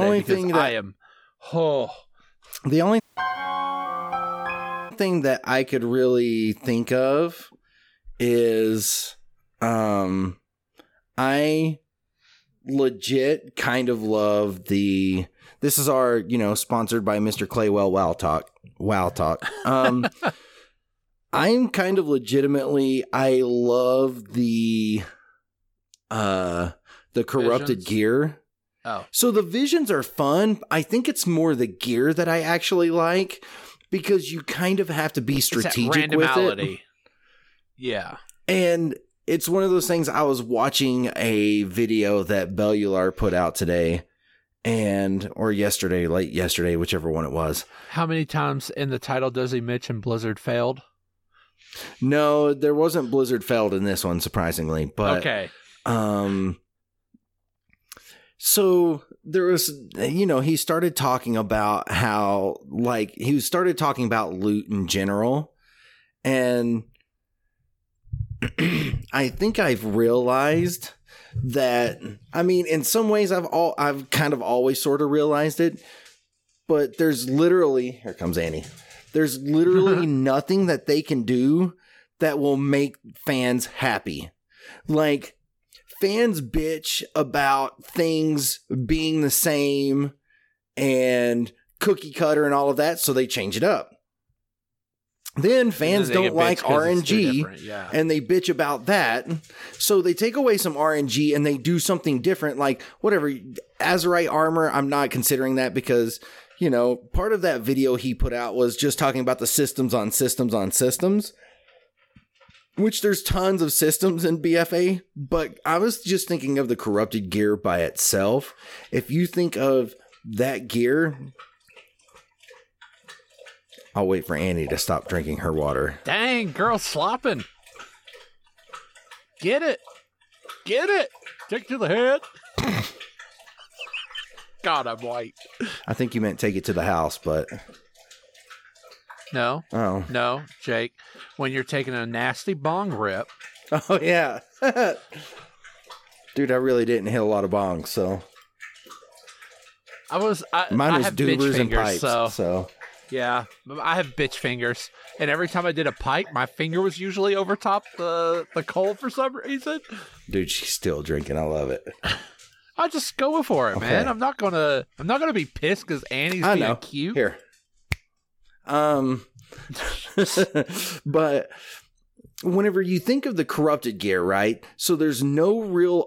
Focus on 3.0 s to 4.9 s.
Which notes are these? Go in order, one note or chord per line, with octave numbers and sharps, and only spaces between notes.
F#5 C6 G6
F#2 C#4 C#6
F3 D6
G5 E6
C6 G#6 D#7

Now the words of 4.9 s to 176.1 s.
thing that I could really think of is um I legit kind of love the this is our, you know, sponsored by Mr. Claywell Wow Talk. Wow Talk. Um I'm kind of legitimately I love the uh the corrupted Visions? gear. Oh, So the visions are fun. I think it's more the gear that I actually like because you kind of have to be strategic with it. Yeah. And it's one of those things I was watching a video that Bellular put out today and or yesterday, late yesterday, whichever one it was. How many times in the title does he mention Blizzard failed? No, there wasn't Blizzard failed in this one surprisingly, but okay. Um, so there was, you know, he started talking about how, like, he started talking about loot in general. And I think I've realized that, I mean, in some ways I've all, I've kind of always sort of realized it, but there's literally, here comes Annie. There's literally nothing that they can do that will make fans happy. Like, fans bitch about things being the same and cookie cutter and all of that, so they change it up. Then fans then don't like bitched 'cause it's too RNG Yeah. and they bitch about that. So they take away some RNG and they do something different, like whatever Azerite armor. I'm not considering that because you know part of that video he put out was just talking about the systems on systems on systems, which there's tons of systems in BFA. But I was just thinking of the corrupted gear by itself. If you think of that gear. I'll wait for Annie to stop drinking her water. Dang, girl slopping. Get it. Get it. Take to the head. God, I'm white. I think you meant take it to the house, but No, oh, no, Jake. When you're taking a nasty bong rip, oh yeah, dude, I really didn't hit a lot of bongs, so I was I, mine was bitch doobers and pipes. So So Yeah, I have bitch fingers, and every time I did a pipe, my finger was usually over top the the coal for some reason. Dude, she's still drinking. I love it. I just go for it, man. I'm not gonna I'm not gonna be pissed because Annie's I being know. cute. Here. Um, but whenever you think of the corrupted gear, right? So there's no real